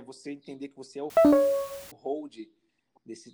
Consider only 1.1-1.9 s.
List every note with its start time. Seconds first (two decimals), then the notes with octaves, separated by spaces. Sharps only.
1.17 E5
1.25 D4
1.32 C#5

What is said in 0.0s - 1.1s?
você entender que você é o